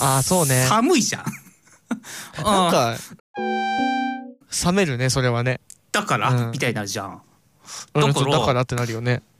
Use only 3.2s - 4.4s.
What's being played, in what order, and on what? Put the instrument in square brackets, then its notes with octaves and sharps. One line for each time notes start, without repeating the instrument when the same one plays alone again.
[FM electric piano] A3 F#4 B4 [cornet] G5
[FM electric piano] B3 C#4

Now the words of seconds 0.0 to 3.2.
あーそうね。寒いじゃん。なんか